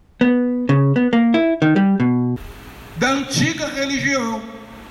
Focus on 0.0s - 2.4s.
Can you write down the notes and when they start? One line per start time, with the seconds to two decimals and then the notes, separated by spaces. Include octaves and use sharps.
0.21 B3
0.69 C#3
0.96 B3
1.13 A#3
1.34 E4
1.62 D#3
1.76 G3
2.00 B2